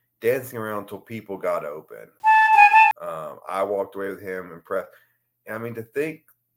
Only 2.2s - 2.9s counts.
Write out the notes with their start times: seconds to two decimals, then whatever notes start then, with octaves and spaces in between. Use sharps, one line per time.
2.24 A5
2.53 A5
2.56 G#5
2.73 A5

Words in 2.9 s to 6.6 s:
Um, I walked away with him impressed. And I mean, to think